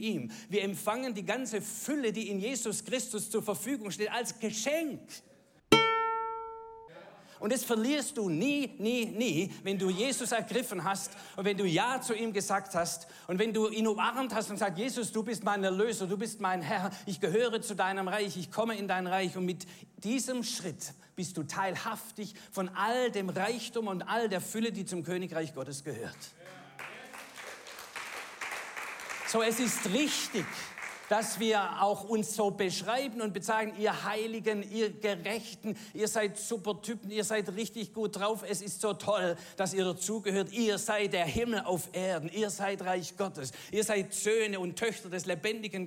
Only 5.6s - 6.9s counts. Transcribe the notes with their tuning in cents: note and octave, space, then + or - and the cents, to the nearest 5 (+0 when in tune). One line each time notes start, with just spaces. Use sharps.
A4 +40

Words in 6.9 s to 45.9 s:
Und das verlierst du nie, nie, nie, wenn du Jesus ergriffen hast und wenn du Ja zu ihm gesagt hast und wenn du ihn umarmt hast und sagst, Jesus, du bist mein Erlöser, du bist mein Herr, ich gehöre zu deinem Reich, ich komme in dein Reich. Und mit diesem Schritt bist du teilhaftig von all dem Reichtum und all der Fülle, die zum Königreich Gottes gehört. So, es ist richtig dass wir auch uns so beschreiben und bezeichnen, ihr Heiligen, ihr Gerechten, ihr seid super Typen, ihr seid richtig gut drauf, es ist so toll, dass ihr dazugehört, ihr seid der Himmel auf Erden, ihr seid Reich Gottes, ihr seid Söhne und Töchter des lebendigen